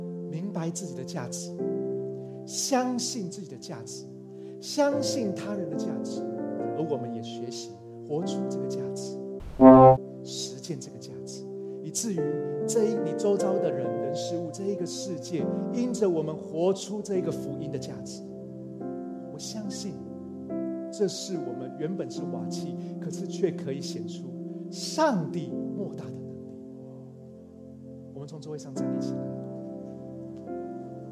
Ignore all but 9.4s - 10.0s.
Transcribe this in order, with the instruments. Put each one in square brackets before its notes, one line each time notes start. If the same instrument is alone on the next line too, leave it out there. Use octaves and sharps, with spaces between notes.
[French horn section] C3